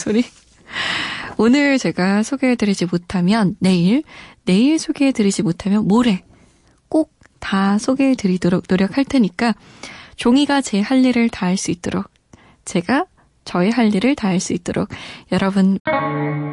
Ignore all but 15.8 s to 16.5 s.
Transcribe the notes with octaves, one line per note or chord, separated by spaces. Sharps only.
D#4
C#4
D3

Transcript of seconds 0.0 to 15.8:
소리. 오늘 제가 소개해드리지 못하면 내일, 내일 소개해드리지 못하면 모레 꼭다 소개해드리도록 노력할 테니까 종이가 제할 일을 다할수 있도록 제가 저희 할 일을 다할 수 있도록 여러분